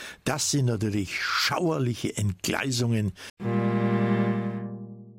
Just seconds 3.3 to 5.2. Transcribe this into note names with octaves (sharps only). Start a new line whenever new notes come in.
A#2 G3 G#3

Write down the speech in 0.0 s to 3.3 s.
Das sind natürlich schauerliche Entgleisungen,